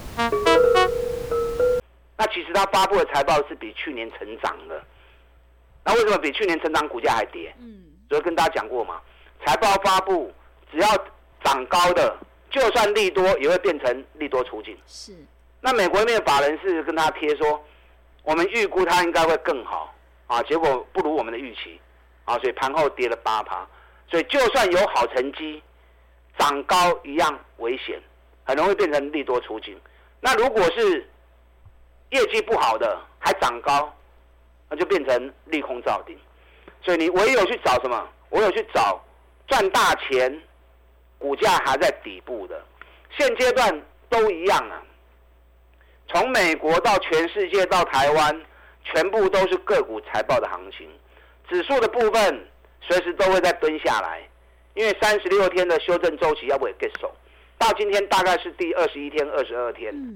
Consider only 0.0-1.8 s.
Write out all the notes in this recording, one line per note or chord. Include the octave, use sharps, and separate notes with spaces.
A#3
G#4
E4 A#4
B4
A#4
F#4
A#4
B4